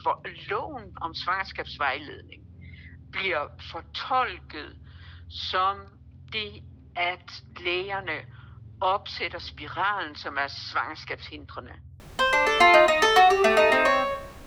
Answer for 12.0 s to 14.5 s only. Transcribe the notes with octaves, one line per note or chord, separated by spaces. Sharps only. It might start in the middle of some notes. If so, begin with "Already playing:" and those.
C5
D4
A4
F4
D#4
D#4
A4
F#4
G4
A3
D#4
C4
C#5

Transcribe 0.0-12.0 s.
loven om svangerskabsvejledning bliver fortolket som det, at lægerne opsætter spiralen, som er svangerskabshindrende.